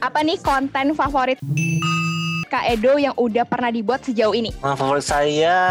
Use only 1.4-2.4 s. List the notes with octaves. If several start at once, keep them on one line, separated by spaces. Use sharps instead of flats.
C#3
D#3
E3 E7
D#6